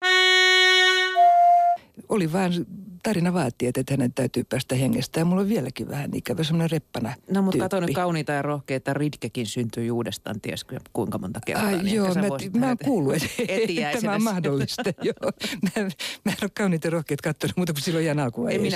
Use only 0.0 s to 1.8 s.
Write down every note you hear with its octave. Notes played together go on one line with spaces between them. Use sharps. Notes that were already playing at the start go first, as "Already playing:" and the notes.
F#4
F5